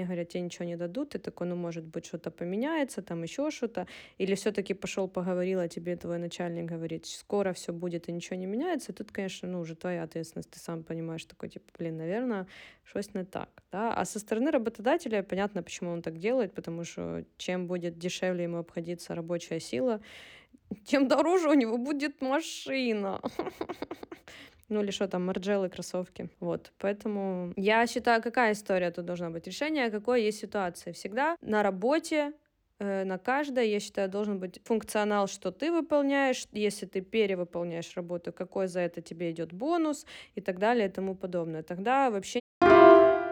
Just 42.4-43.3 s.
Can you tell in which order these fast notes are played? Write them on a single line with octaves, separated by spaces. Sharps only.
F4 G4 E4